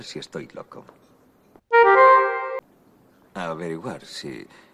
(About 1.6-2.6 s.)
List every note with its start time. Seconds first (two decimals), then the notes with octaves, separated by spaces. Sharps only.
1.73 A#4
1.85 G4
1.96 C5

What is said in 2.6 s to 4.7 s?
A averiguar si,